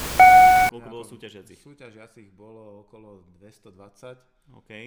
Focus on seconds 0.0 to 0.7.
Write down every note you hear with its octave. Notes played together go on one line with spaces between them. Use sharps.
F#5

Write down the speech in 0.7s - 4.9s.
Koľko bolo ako- súťažiacich? Súťažiacich bolo okolo 220 OK.